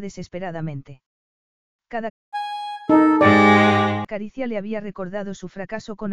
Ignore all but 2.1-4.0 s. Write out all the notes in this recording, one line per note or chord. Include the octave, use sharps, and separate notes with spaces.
G#5
D#4 A4
G#2 G#3 G4 D5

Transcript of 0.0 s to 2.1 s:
desesperadamente. Cada